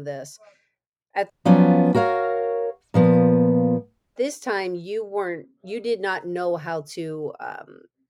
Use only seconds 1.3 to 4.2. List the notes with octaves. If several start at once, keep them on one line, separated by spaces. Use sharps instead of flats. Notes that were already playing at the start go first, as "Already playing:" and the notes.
F3 F#3 B3 C#4 F4 D5
F#4 A#4 C#5 F5
A#2 F3 B3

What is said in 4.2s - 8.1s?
this time, you weren't, you did not know how to, um,